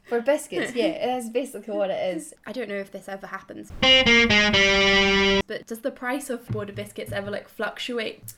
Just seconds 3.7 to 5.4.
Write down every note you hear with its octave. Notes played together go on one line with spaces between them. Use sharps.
C4
A#3
G#3
G3